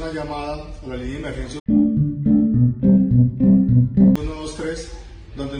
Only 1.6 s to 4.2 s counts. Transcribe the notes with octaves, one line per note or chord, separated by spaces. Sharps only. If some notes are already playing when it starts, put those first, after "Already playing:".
A3 D4
D3
A3 D4
B2
G3 C4
B2
G3 C4
B2
G3 C4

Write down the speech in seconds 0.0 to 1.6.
una llamada a la línea de emergencia